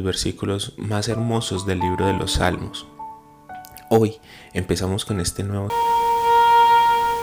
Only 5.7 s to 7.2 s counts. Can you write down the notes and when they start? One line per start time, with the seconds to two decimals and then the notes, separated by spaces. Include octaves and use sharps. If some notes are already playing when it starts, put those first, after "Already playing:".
Already playing: A#4
6.22 A#4